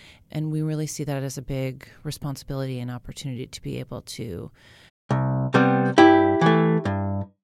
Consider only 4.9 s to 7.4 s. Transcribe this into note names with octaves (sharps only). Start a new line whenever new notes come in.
C2
C3 G3 B3
G2 E4 G4
E3 A3
G2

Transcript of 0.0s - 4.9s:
And we really see that as a big responsibility and opportunity to be able to